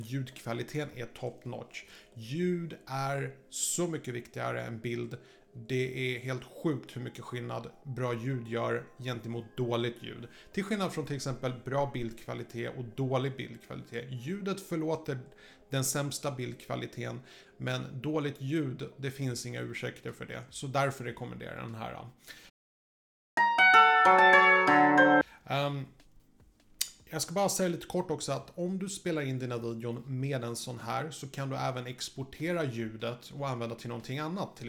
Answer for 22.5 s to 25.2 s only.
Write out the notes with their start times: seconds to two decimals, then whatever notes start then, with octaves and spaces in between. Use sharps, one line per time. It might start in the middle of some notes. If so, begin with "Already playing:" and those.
23.37 A#5
23.58 F#5
23.74 A4
24.05 F#3
24.18 A5
24.33 C#5
24.67 D3
24.97 C5